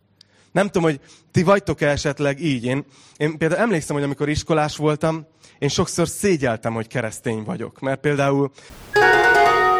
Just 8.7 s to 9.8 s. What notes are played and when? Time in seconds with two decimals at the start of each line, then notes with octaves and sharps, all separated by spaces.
8.94 G#4 G#6
9.01 F#4 A#4 F#6
9.13 F4 G#4
9.23 F#4 A#4 F#6
9.35 F4 G#4
9.46 F#4 A#4 D#6